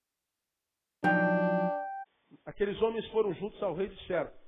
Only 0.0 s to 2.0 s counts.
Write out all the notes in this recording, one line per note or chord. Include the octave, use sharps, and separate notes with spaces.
F3 F#3 D4 D#4 G5